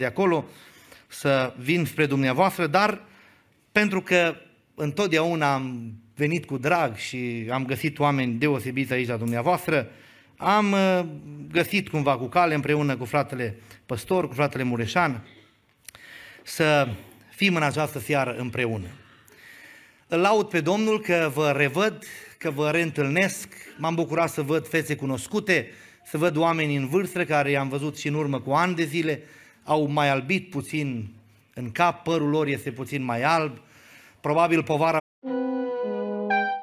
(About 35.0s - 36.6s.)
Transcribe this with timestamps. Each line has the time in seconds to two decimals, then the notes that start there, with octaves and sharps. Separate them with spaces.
35.24 B3 C4 B4
35.84 G#3
36.30 G5